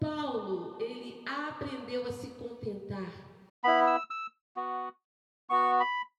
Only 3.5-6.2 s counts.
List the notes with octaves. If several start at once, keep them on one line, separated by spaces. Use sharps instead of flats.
B3 E4 B5
E6
E6
B3 F#4
B3 F#4 C#6
B5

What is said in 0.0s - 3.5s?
Paulo, ele aprendeu a se contentar.